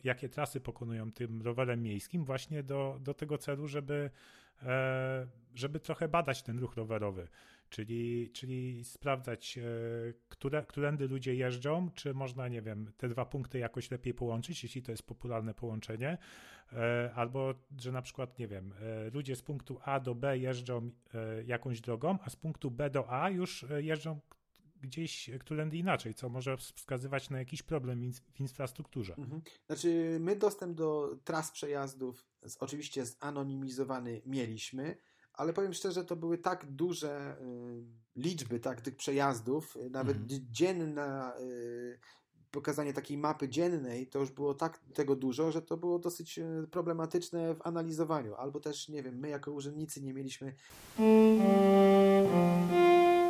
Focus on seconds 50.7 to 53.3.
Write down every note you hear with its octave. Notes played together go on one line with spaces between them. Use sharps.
A3
G3
F3
F4